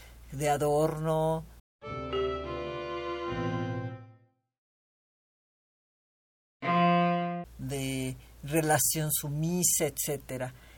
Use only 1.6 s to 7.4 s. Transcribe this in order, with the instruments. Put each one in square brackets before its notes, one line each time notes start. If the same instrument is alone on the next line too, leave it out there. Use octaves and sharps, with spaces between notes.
[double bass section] D2 C3 [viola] A4 [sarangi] D5
[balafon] G4 [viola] E5
[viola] F4 B4
[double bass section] A1 B2 [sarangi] C4
[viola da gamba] F3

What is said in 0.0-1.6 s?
de adorno,